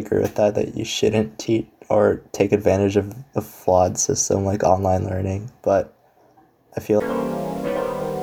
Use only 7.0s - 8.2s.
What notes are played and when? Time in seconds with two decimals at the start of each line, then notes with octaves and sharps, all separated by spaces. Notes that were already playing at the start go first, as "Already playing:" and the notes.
Already playing: E3 G3 A#3 C#4 A4 B4
7.09 A#4 C5
7.64 D#3 G3 B3 B4 C#5
7.76 A#4 C5
8.00 A#4 C5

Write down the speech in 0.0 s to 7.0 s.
agree with that. That you shouldn't cheat or take advantage of a flawed system like online learning. But I feel